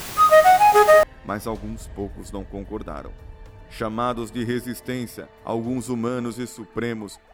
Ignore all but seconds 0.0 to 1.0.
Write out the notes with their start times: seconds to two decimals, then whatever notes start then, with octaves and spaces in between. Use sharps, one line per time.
0.18 D#6
0.30 D#5
0.44 F#5
0.59 G#5
0.74 G#4
0.87 D#5